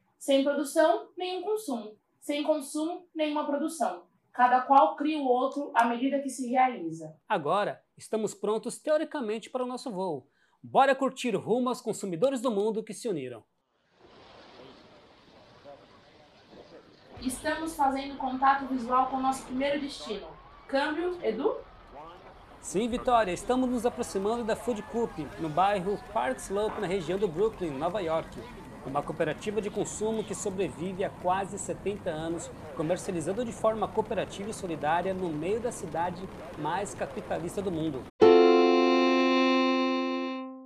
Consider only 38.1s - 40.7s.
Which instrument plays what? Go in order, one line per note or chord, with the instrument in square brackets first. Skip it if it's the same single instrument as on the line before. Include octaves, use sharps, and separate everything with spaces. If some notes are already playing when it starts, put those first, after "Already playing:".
[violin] C4 [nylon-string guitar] F4 F#4 A4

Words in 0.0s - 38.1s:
Sem produção, nenhum consumo. Sem consumo, nenhuma produção. Cada qual cria o outro à medida que se realiza. Agora, estamos prontos teoricamente para o nosso voo. Bora curtir rumo aos consumidores do mundo que se uniram. Estamos fazendo contato visual com o nosso primeiro destino. Câmbio, Edu? Sim, Vitória, estamos nos aproximando da Food Coop, no bairro Park Slope, na região do Brooklyn, Nova York uma cooperativa de consumo que sobrevive há quase 70 anos, comercializando de forma cooperativa e solidária no meio da cidade mais capitalista do mundo.